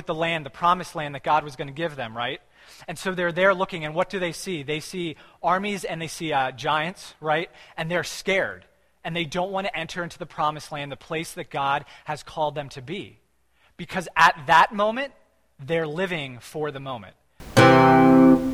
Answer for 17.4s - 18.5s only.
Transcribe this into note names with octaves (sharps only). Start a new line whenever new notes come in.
C3 E3